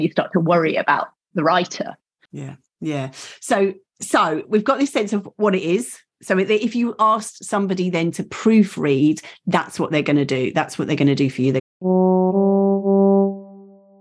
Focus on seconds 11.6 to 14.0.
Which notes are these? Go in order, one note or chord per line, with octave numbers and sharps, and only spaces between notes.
F#3
G3
G3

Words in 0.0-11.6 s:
you start to worry about the writer. Yeah, yeah. So, so we've got this sense of what it is. So, if you asked somebody then to proofread, that's what they're going to do. That's what they're going to do for you. They're